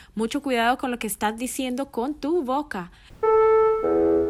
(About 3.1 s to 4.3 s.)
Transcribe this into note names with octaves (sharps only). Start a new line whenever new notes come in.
A4
E2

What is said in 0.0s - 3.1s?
mucho cuidado con lo que estás diciendo con tu boca,